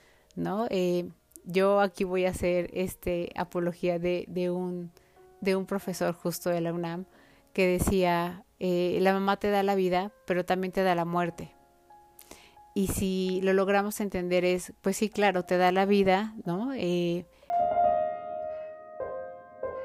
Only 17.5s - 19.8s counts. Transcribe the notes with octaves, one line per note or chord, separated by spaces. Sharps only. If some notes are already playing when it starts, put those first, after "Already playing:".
Already playing: F5
D#5
F5
D#5
C5
C5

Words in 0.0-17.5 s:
¿no? Eh, yo aquí voy a hacer este apología de, un, de un profesor justo de la UNAM que decía, eh, la mamá te da la vida, pero también te da la muerte. Y si lo logramos entender es, pues sí, claro, te da la vida, ¿no? Eh,